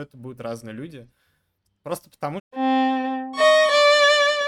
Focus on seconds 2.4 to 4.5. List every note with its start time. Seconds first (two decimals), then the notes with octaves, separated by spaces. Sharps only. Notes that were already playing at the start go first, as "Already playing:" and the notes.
2.56 C4
3.36 D#5 C#6
3.72 D5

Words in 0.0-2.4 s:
это будут разные люди. Просто потому,